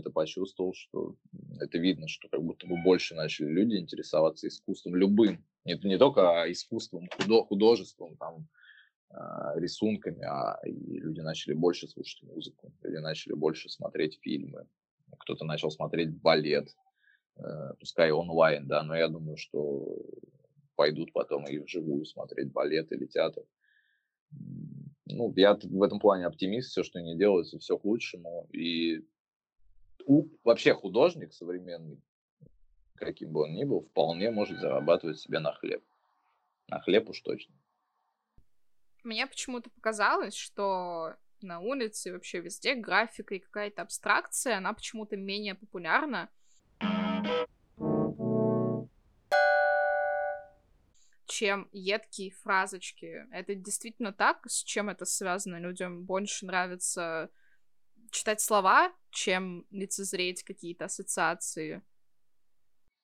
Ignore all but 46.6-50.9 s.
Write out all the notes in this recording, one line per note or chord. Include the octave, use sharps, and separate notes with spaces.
F#2 G#3
D#4 B4
G1 D2 D#3 F#3 A3
B2 D#3 F#3 A3
D5 F#5 G5 F#6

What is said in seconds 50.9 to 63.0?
чем едкие фразочки. Это действительно так? С чем это связано? Людям больше нравится читать слова, чем лицезреть какие-то ассоциации?